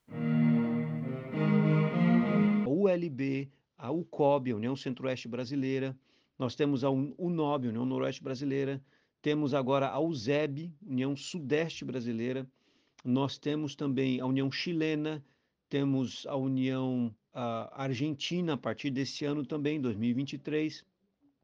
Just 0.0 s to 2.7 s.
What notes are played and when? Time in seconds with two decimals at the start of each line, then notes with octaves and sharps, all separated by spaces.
0.11 A#2 D#3
1.02 C3
1.31 D#3 G#3
1.61 D#3 G#3
1.91 F3 A#3
2.21 D#3 G#3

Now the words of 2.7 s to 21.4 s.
ULB, a UCOB, a União Centro-Oeste Brasileira, nós temos a UNOB, União Noroeste Brasileira, temos agora a USEB, União Sudeste Brasileira, nós temos também a União Chilena, temos a União Argentina a partir desse ano também, 2023.